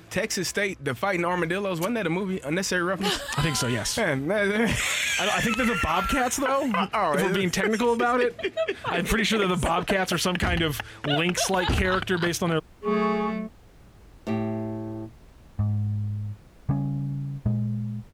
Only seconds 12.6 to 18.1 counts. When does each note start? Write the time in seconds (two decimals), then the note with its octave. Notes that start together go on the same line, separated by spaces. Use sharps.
12.83 F#3 A3 G#4 C#6
14.27 A2 G4
15.59 G#2
16.69 C#3 G3 C#4
17.46 A#2 G#3